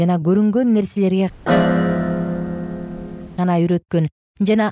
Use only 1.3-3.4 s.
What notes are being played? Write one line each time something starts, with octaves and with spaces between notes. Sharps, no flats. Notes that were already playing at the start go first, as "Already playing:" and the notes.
E2 G#2 F3 D5 E5